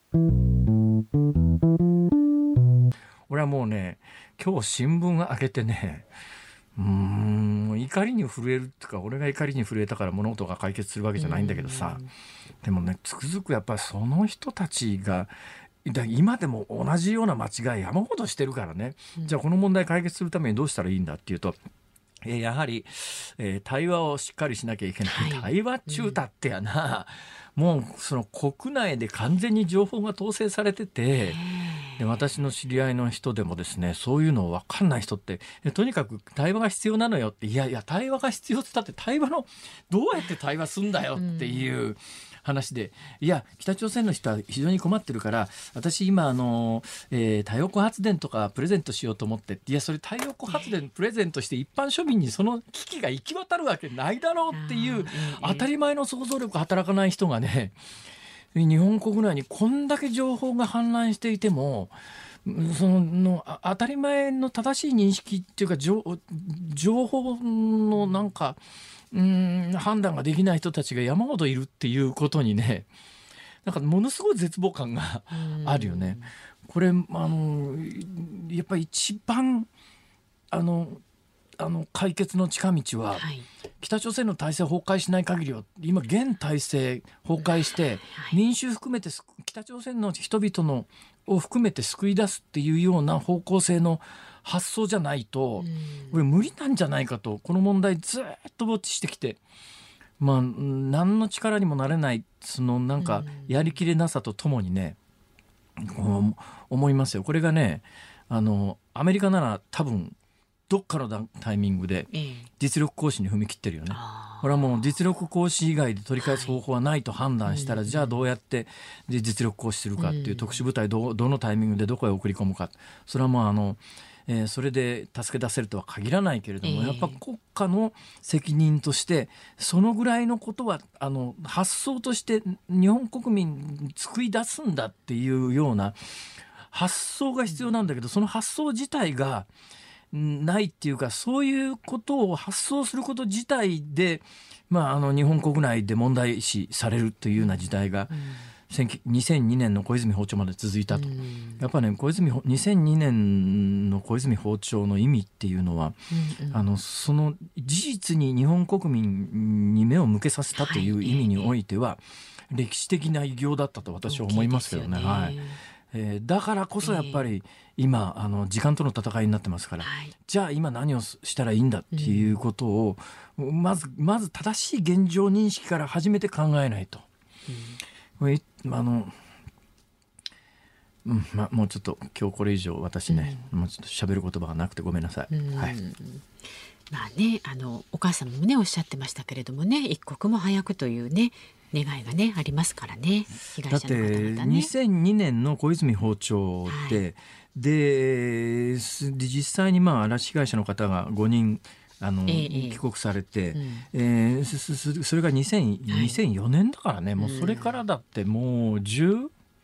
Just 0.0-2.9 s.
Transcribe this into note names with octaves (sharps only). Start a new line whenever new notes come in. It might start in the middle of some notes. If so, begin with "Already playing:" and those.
E3
B1
A2
D3
E2
E3
F3
D4
B2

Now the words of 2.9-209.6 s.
俺はもうね、今日新聞開けてね、怒りに震えるっていうか、俺が怒りに震えたから物事が解決するわけじゃないんだけどさ、でもね、つくづくやっぱりその人たちが、今でも同じような間違い山ほどしてるからね、じゃあこの問題解決するためにどうしたらいいんだっていうと、えやはり、えー、対話をしっかりしなきゃいけない、対話中だってやな、うん、もうその国内で完全に情報が統制されてて、で私の知り合いの人でもですねそういうの分かんない人ってとにかく対話が必要なのよっていやいや対話が必要って言ったって対話のどうやって対話すんだよっていう。話で、いや、北朝鮮の人は非常に困ってるから、私今、あの、えー、太陽光発電とかプレゼントしようと思って、いや、それ太陽光発電プレゼントして一般庶民にその機器が行き渡るわけないだろうっていう、当たり前の想像力働かない人がね、日本国内にこんだけ情報が氾濫していても、その当たり前の正しい認識っていうか情報のなんかうん判断ができない人たちが山ほどいるっていうことにねなんかものすごい絶望感があるよね。これあのやっぱり一番あのあの解決の近道は、はい、北朝鮮の体制崩壊しない限りは今現体制崩壊して、はい、民衆含めて北朝鮮の人々のを含めて救い出すっていうような方向性の発想じゃないと、これ無理なんじゃないかとこの問題ずっとぼっちしてきて。まあ、何の力にもなれない、そのなんか、やりきれなさとともにね、思いますよ。これがね、あの、アメリカなら多分、どっかのタイミングで実力行使に踏み切ってるよね。これはもう実力行使以外で取り返す方法はないと判断したら、じゃあどうやって実力行使するかっていう特殊部隊どどのタイミングでどこへ送り込むか。それはもうあの、えー、それで助け出せるとは限らないけれども、やっぱ国家の責任として、そのぐらいのことは、あの、発想として日本国民救い出すんだっていうような発想が必要なんだけど、その発想自体が、ないっていうか、そういうことを発想すること自体で、まあ、あの、日本国内で問題視されるというような時代が、うん。2002年の小泉訪朝まで続いたと、うん、やっぱね小泉2002年の小泉訪朝の意味っていうのは、うんうん、あのその事実に日本国民に目を向けさせたという意味においては、はい、歴史的な偉業だったと私は思いますけどね。はいえー、だからこそやっぱり今、あの時間との戦いになってますから、はい、じゃあ今何をしたらいいんだっていうことを、うん、まずまず正しい現状認識から始めて考えないと。うん、あのうんまあ、もうちょっと今日これ以上私ね、うん、もうちょっと喋る言葉がなくてごめんなさい。はい。まあね、あのお母さんもねおっしゃってましたけれどもね一刻も早くというね願いがねありますからね。被害者の方々ね。だって2002年の小泉訪朝で、はい、で実際にまあ嵐被害者の方が5人 あの、えー、帰国されて、うん、えー、それが2000、2004年だからね、もうそれからだってもう10